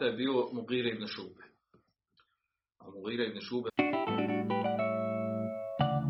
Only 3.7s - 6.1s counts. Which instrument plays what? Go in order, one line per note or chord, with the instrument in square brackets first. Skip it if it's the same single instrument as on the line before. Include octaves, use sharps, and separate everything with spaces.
[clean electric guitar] D4 F#4
E4 G4
A2 G3 B3 F#4 A4
D4 F#4
D4 F#4
G4 B4
D5 F#5
C#5 E5
D2 C#3 E3 D5 F#5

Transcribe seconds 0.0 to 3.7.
je bio Mugire ibn Šube. A Mugire ibn Šube